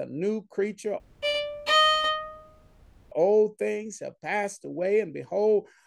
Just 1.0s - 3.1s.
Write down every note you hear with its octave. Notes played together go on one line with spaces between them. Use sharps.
D5
D#5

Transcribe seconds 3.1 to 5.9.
Old things have passed away, and behold,